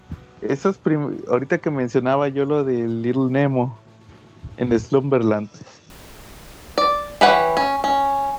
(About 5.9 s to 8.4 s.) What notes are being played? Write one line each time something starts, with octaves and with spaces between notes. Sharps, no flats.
D5
E3 G4 B4 C#5 F#5
C#4
C#4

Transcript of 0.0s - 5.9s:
esos ahorita que mencionaba yo lo de Little Nemo en Slumberland,